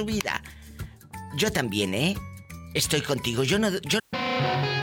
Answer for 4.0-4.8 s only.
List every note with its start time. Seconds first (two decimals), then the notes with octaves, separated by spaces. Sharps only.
4.14 B3 C5
4.39 C#3 F#4
4.63 G#4